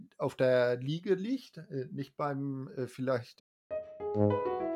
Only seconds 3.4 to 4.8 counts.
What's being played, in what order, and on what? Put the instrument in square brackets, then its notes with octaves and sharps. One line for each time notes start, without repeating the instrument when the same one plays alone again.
[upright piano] D#5
G#4
[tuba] G#2
[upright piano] B4
F#4
E4